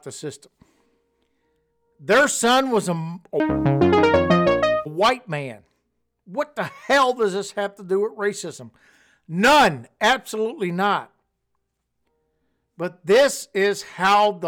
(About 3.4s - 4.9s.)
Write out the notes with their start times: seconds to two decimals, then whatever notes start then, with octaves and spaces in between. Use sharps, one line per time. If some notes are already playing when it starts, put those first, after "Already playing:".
Already playing: D#4
3.49 C#2
3.65 C#3
3.81 F#2 F4
3.92 G#4
3.97 D#3
4.03 A#4
4.14 F2 C#5
4.30 F3 D#5
4.46 A#1 C#5
4.62 D#5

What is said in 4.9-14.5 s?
white man. What the hell does this have to do with racism? None. Absolutely not. But this is how the